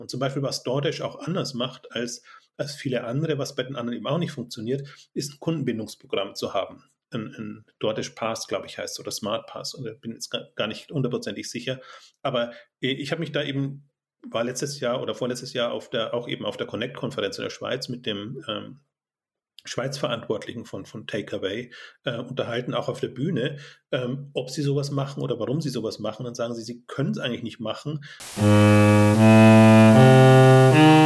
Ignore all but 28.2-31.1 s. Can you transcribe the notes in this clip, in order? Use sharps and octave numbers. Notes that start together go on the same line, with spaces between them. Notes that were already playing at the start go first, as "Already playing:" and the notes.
G#2
A2
C3
D#3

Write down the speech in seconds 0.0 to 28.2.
Und zum Beispiel, was DoorDash auch anders macht als, als viele andere, was bei den anderen eben auch nicht funktioniert, ist ein Kundenbindungsprogramm zu haben. Ein, ein DoorDash Pass, glaube ich, heißt oder Smart Pass. Oder bin jetzt gar nicht hundertprozentig sicher. Aber ich habe mich da eben war letztes Jahr oder vorletztes Jahr auf der auch eben auf der Connect-Konferenz in der Schweiz mit dem ähm, Schweiz-Verantwortlichen von, von Takeaway äh, unterhalten, auch auf der Bühne, ähm, ob sie sowas machen oder warum sie sowas machen. Dann sagen sie, sie können es eigentlich nicht machen,